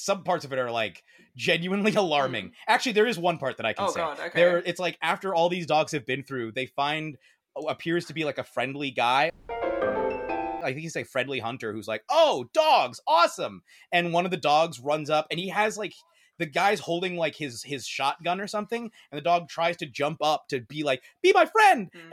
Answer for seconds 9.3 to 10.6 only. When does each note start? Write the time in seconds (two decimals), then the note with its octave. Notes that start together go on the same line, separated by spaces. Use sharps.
9.49 A#4 F5
9.62 E4 F4 C5 C#5 F5
9.82 A#1 G#2 C4 D6 G6
9.95 G3 C4 A4
10.08 B4 E7
10.29 E4 F4 G5 A5 D#7